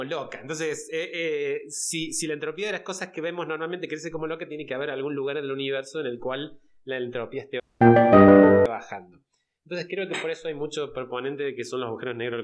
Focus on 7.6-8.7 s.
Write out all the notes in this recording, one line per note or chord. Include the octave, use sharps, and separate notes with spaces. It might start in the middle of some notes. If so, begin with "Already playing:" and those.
A#2 G5
D5
G2 D#5
B4
A4